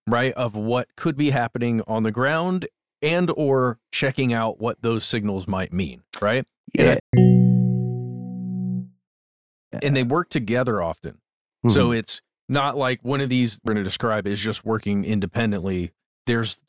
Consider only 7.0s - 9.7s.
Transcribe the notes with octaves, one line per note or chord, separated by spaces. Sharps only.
B2 F#3